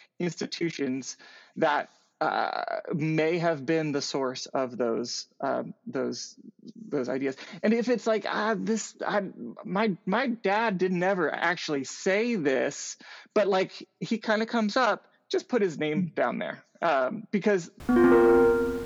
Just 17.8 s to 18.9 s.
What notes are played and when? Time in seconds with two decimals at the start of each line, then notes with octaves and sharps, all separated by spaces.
17.89 B3
17.96 F4
18.04 C4
18.11 A#4